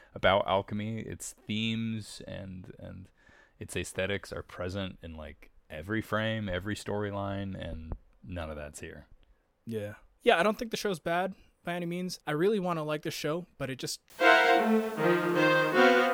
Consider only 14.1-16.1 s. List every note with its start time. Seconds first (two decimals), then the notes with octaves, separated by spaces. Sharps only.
14.23 E4 A#4 C5 F5 F#5
14.59 A3
15.00 D#3 F3
15.33 D#3 C5
15.75 B3 C4 F#4 F5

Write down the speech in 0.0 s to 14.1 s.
about alchemy. Its themes and and its aesthetics are present in like every frame, every storyline, and none of that's here. Yeah. Yeah, I don't think the show's bad by any means. I really want to like the show, but it just